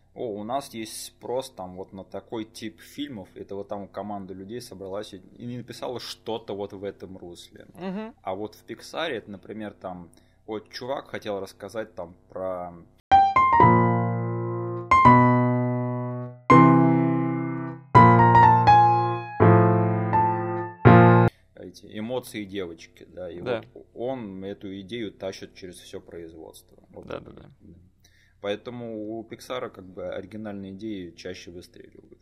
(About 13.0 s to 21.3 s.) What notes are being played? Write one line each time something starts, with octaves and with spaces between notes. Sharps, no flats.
G5
C6
A#5
A#2 F3 B5
C6
B2 B5
C3 E3 C6
A#2 F3 B5
A#5
A#5
A5
G#5
A2 F3
A5
A#2 F3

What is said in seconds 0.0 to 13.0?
о, у нас есть спрос там вот на такой тип фильмов, это вот там команда людей собралась и и написала что-то вот в этом русле. Мгм. А вот в Пиксаре, это, например, там, вот чувак хотел рассказать там про